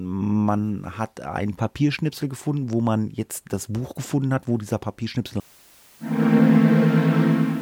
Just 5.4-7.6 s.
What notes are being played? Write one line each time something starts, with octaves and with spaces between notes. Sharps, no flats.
D#3 E3 A3 A#3 C4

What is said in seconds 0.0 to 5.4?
Man hat einen Papierschnipsel gefunden, wo man jetzt das Buch gefunden hat, wo dieser Papierschnipsel